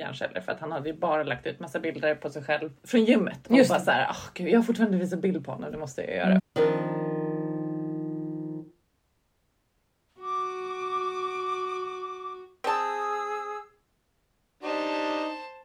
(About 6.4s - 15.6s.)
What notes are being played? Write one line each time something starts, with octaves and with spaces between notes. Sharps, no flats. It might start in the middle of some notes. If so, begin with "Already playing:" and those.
D#3 F3 C4 D4 A#4
F#4 D6
C4 G#4 A5 D#6 E6
D4 D#4 G4 C5 A5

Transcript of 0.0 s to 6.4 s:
hjärnceller för att han hade ju bara lagt ut massa bilder på sig själv från gymmet. Och Just bara det. så här, "Åh, gud, jag har fortfarande visat bild på honom, det måste jag göra